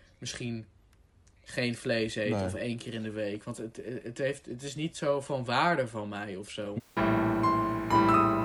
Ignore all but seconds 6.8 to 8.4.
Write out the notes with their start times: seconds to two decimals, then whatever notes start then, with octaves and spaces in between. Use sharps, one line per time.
6.97 A#1 A2 E3 G3
7.43 C6
7.90 A#1 A2 E3 G3 B5
8.09 E6
8.14 D#6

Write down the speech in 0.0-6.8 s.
misschien geen vlees Nee. of één keer in de week. Want het, het, heeft, het is niet zo van waarde van mij of zo om